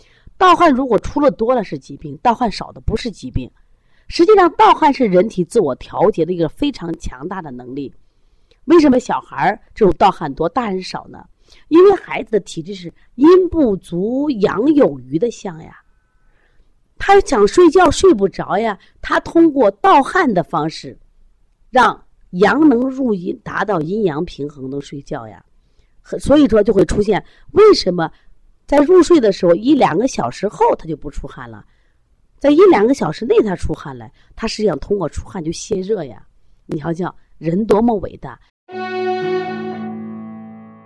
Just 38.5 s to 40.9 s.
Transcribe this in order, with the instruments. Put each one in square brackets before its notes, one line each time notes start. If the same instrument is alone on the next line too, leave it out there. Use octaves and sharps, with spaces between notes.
[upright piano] A2 [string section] F#4
[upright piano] A2
E3
A2
A2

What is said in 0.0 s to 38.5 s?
盗汗如果出了多了是疾病，盗汗少的不是疾病。实际上，盗汗是人体自我调节的一个非常强大的能力。为什么小孩儿这种盗汗多，大人少呢？因为孩子的体质是阴不足、阳有余的象呀。他想睡觉睡不着呀，他通过盗汗的方式，让阳能入阴，达到阴阳平衡的睡觉呀。所以说就会出现为什么在入睡的时候一两个小时后他就不出汗了。在一两个小时内，他出汗来，他实际上通过出汗就泄热呀。你瞧瞧，人多么伟大！